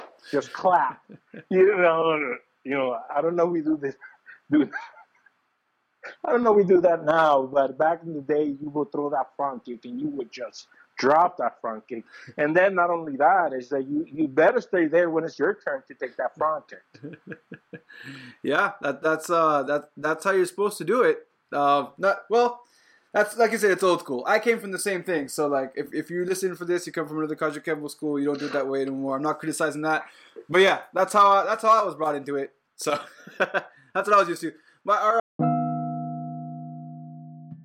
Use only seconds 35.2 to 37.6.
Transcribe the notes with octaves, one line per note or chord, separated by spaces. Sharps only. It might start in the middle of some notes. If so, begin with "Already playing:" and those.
D#3 B3 F5 E6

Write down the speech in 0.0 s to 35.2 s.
just clap. you know, you know. I don't know. We do this. Do I don't know we do that now, but back in the day, you would throw that front kick and you would just drop that front kick. And then not only that is that you, you better stay there when it's your turn to take that front kick. yeah, that that's uh that that's how you're supposed to do it. Uh, not well. That's like I said, it's old school. I came from the same thing. So like, if, if you're listening for this, you come from another Kajukenbo school. You don't do it that way anymore. I'm not criticizing that, but yeah, that's how I, that's how I was brought into it. So that's what I was used to. My our